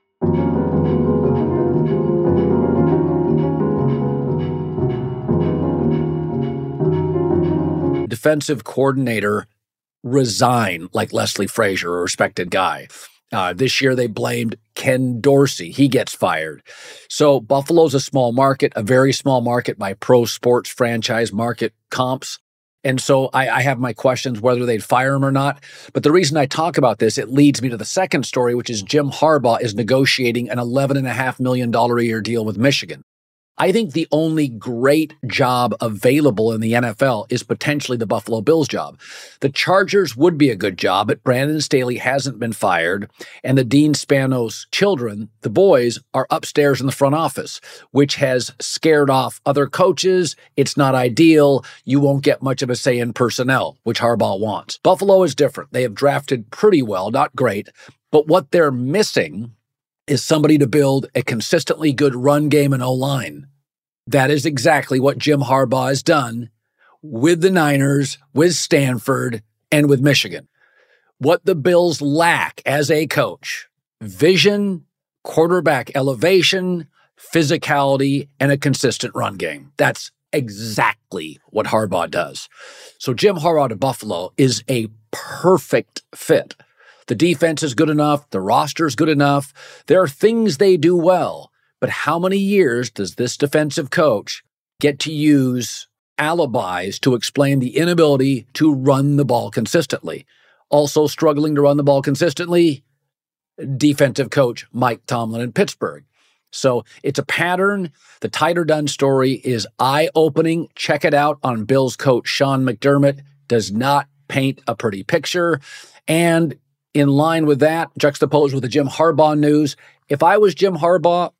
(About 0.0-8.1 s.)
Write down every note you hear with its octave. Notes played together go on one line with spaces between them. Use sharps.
F2 D#3 F#3 A#3
A#3 C#4
G#3 B3
F2 D#3 G#3 B3
B3
F#3 A#3
G#3 B3
F#2 C#3 A#3 C#4
B3 D#4
F4
B3 D#4
D#2 D#3 F#3
F3 G#3
F3 G#3
F2 C#3 G#3 B3
G#3 B3
F#3 A#3
A#3 C#4
F2 D#3 C#4 F4
D#4 F#4
C#4 F4
D#2 D#3
A#3 C#4
G#3 B3
C#2 C#3 F#3 A#3
G#3 B3
F#2 D#3
C#2 B2
F2 D#3 G#3 B3
B3 D#4
C#4 F4
D#2 D#3
D#2 C#3
F#2 D#3 D#4 F#4
C#4 F4
F2 D#3 D#4 F#4
D#4
C#4 F4
C#3 C#4 F4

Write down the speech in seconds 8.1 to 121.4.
defensive coordinator resign like Leslie Frazier, a respected guy. Uh, this year they blamed Ken Dorsey. He gets fired. So Buffalo's a small market, a very small market by pro sports franchise market comps. And so I, I, have my questions whether they'd fire him or not. But the reason I talk about this, it leads me to the second story, which is Jim Harbaugh is negotiating an $11.5 million a year deal with Michigan. I think the only great job available in the NFL is potentially the Buffalo Bills job. The Chargers would be a good job, but Brandon Staley hasn't been fired, and the Dean Spanos children, the boys, are upstairs in the front office, which has scared off other coaches. It's not ideal. You won't get much of a say in personnel, which Harbaugh wants. Buffalo is different. They have drafted pretty well, not great, but what they're missing is somebody to build a consistently good run game and O line. That is exactly what Jim Harbaugh has done with the Niners, with Stanford, and with Michigan. What the Bills lack as a coach vision, quarterback elevation, physicality, and a consistent run game. That's exactly what Harbaugh does. So Jim Harbaugh to Buffalo is a perfect fit The defense is good enough. The roster is good enough. There are things they do well. But how many years does this defensive coach get to use alibis to explain the inability to run the ball consistently? Also struggling to run the ball consistently, defensive coach Mike Tomlin in Pittsburgh. So it's a pattern. The Tyler Dunne story is eye opening. Check it out on Bills coach Sean McDermott. Does not paint a pretty picture. And in line with that, juxtaposed with the Jim Harbaugh news, if I was Jim Harbaugh,